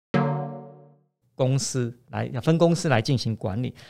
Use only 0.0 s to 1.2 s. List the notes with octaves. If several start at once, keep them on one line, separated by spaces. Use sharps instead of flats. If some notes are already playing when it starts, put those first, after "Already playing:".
D3 F#3 A#3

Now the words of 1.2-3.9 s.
公司来分公司来进行管理。